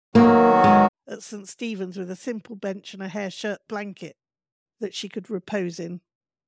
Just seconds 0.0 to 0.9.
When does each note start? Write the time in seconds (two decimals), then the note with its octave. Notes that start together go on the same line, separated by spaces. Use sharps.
0.15 D#3 F#3 A#3 B3 F#4
0.64 G#3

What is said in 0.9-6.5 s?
at St. Stephen's with a simple bench and a hair shirt blanket that she could repose in.